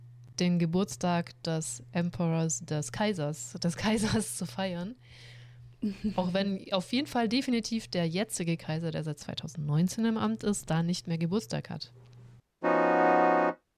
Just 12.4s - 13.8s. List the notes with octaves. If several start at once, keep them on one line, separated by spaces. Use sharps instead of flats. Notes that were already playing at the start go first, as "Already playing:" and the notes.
F3 B3 C#4 D#4 F#4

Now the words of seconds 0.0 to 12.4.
den Geburtstag des Emperors, des Kaisers, des Kaisers zu feiern. Auch wenn auf jeden Fall definitiv der jetzige Kaiser, der seit 2019 im Amt ist, da nicht mehr Geburtstag hat.